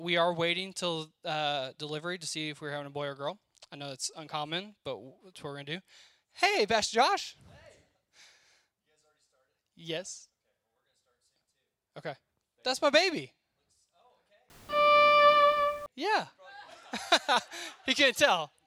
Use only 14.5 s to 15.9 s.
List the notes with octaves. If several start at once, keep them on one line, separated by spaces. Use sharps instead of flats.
D5